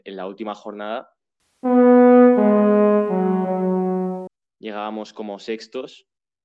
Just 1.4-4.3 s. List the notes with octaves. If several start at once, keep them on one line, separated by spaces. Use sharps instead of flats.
B3
G#3
F#3
F#3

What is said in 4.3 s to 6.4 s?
llegábamos como sextos